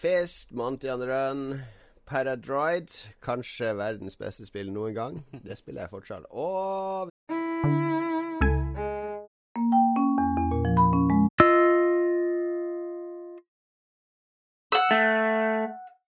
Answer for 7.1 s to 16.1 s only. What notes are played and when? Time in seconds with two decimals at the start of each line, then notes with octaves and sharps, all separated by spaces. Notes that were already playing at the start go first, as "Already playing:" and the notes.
7.30 E4
7.64 D3
8.41 C#2 A4 G#5
8.76 G#3
9.56 A#3
9.72 G5
9.96 C#4
10.18 E2
10.38 E2
10.51 A#2
10.65 F3
10.77 B5
10.93 C#4
11.10 G#3
11.40 F4 D#5 E6
14.72 F#5 E6
14.91 A3